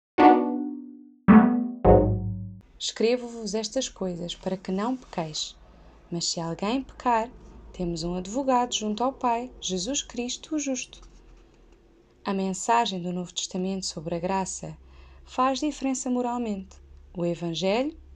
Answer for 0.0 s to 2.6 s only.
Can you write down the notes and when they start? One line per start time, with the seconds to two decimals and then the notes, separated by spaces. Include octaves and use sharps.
0.18 B3 D4 D#4 F#4
1.28 G3 A3 B3
1.85 A1 G#2 F#3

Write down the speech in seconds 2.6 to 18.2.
escrevo-vos estas coisas para que não pequeis. Mas se alguém pecar, temos um advogado junto ao Pai, Jesus Cristo, o Justo. A mensagem do Novo Testamento sobre a graça faz diferença moralmente. O Evangelho